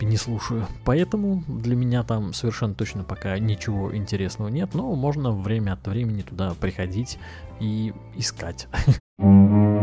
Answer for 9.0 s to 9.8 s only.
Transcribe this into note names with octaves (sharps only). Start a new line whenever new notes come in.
G2
G#2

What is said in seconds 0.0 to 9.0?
не слушаю. Поэтому для меня там совершенно точно пока ничего интересного нет, но можно время от времени туда приходить и искать.